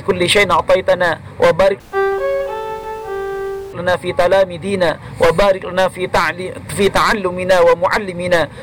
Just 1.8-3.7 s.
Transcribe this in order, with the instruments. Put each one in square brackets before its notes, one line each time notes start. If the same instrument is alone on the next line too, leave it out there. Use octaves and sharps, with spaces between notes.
[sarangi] G4
C#5
A4
G4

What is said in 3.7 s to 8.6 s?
لنا في تلاميذنا وبارك لنا في في تعلمنا ومعلمنا